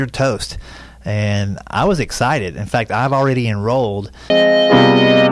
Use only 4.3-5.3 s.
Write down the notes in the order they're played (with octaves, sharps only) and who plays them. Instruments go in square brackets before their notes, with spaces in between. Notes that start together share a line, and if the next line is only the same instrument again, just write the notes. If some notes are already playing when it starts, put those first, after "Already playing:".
Already playing: [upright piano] F3 G#3 C4 [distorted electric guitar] D#5
[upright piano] C3 G3 B3 F4 G#4